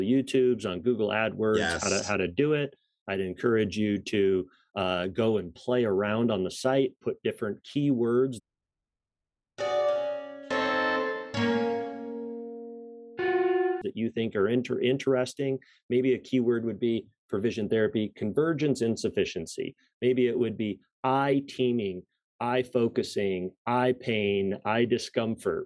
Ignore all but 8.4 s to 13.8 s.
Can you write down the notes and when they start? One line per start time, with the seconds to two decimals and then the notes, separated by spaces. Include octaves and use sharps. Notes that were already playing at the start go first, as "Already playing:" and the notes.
9.58 F#4 G#4 D5
9.88 C#4
10.50 C4 D#4 A4 C#5
11.34 A#3 C#4
13.19 F4 F#4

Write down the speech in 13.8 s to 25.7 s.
that you think are inter- interesting. Maybe a keyword would be for vision therapy, convergence insufficiency. Maybe it would be eye teaming eye focusing, eye pain, eye discomfort,